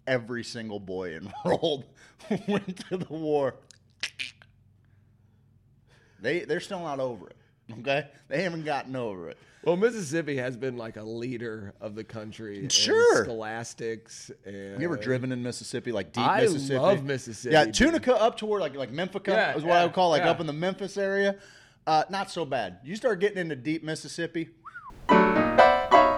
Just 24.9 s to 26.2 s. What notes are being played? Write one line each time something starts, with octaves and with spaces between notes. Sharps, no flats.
F#3 A3 D4 B5
A#2 D#4
C5 D5 E5 F#5 B5
D#4 C#5 E5 F5 B5 C#6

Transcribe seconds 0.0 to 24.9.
Every single boy enrolled went to the war. They they're still not over it. Okay, they haven't gotten over it. Well, Mississippi has been like a leader of the country. Sure. scholastics. And You ever driven in Mississippi, like deep I Mississippi? love Mississippi, Yeah. Tunica up toward like like Memphis Yeah, is what I would call like yeah. up in the Memphis area. Uh, not so bad. You start getting into deep Mississippi.